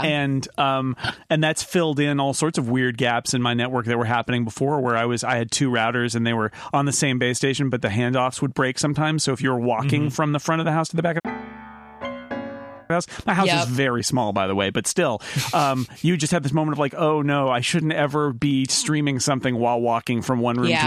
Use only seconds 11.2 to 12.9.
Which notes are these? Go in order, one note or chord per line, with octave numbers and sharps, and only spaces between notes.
D2 B2 A4 G5 D#6 B6
B1 C#5 C6 C7 G7
G1 A#2 C#4 G#6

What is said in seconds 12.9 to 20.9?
the house, my house Yep. is very small, by the way, but still, um, you just have this moment of like, oh no, I shouldn't ever be streaming something while walking from one room Yeah.